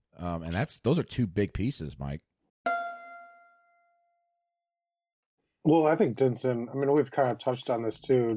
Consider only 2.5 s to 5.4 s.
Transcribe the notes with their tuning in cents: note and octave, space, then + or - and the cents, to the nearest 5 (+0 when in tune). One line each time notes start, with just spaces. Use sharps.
F5 -15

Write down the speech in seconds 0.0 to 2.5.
Um, and that's those are two big pieces, Mike.